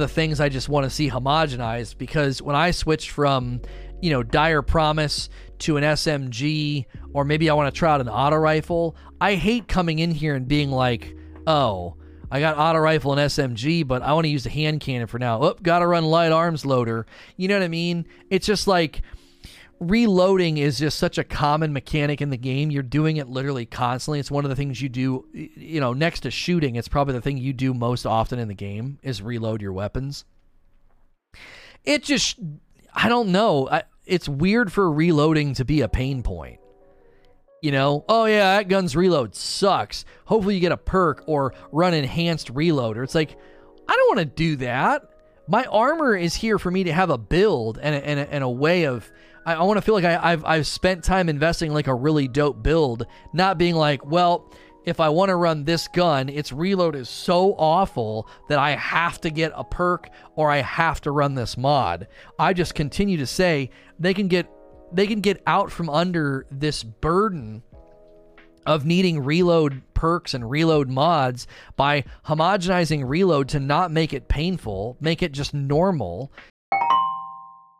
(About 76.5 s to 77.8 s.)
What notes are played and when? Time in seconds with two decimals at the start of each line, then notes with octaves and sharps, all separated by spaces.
76.72 G5
76.81 A#5
76.90 C6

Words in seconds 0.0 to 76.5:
the things I just want to see homogenized because when I switched from you know, dire promise to an SMG, or maybe I want to try out an auto rifle. I hate coming in here and being like, oh, I got auto rifle and SMG, but I want to use the hand cannon for now. Oh, gotta run light arms loader. You know what I mean? It's just like reloading is just such a common mechanic in the game. You're doing it literally constantly. It's one of the things you do, you know, next to shooting, it's probably the thing you do most often in the game is reload your weapons. It just I don't know. I, it's weird for reloading to be a pain point. You know, oh yeah, that gun's reload sucks. Hopefully you get a perk or run enhanced reloader. It's like, I don't want to do that. My armor is here for me to have a build and a, and a, and a way of. I, I want to feel like I, I've I've spent time investing like a really dope build, not being like, well, if I want to run this gun, its reload is so awful that I have to get a perk or I have to run this mod. I just continue to say they can get they can get out from under this burden of needing reload perks and reload mods by homogenizing reload to not make it painful, make it just normal,